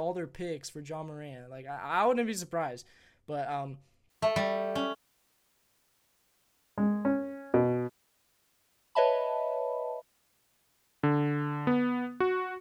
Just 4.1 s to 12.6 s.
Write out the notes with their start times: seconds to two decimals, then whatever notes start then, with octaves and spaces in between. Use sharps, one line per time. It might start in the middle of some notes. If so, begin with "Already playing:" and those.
4.22 A3
4.36 G3
4.75 C#4
6.78 G#3
7.05 C#4
7.54 B2
8.95 B4 C#5 D#5 E5 A5 B5
11.03 D3
11.67 B3
12.20 F#4